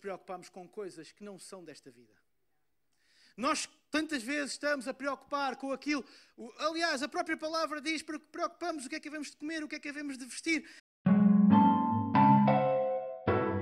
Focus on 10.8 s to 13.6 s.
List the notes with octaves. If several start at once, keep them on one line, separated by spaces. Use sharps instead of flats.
F#3 G#3
G#2 A#3 C#4 A5 C6
C#3 G#3 C#4 G5 A5 B5
C5 E5 F#5
G2 E4 F#4 A4 B4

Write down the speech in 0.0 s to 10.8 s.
preocuparmos com coisas que não são desta vida. Nós tantas vezes estamos a preocupar com aquilo. Aliás, a própria palavra diz preocupamos o que é que devemos de comer, o que é que devemos de vestir.